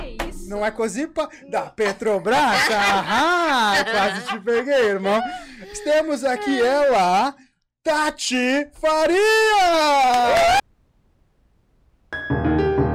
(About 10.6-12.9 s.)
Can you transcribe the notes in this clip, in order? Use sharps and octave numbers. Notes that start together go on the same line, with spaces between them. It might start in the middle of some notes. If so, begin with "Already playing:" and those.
G#6
D#1
D#2
G4
D#1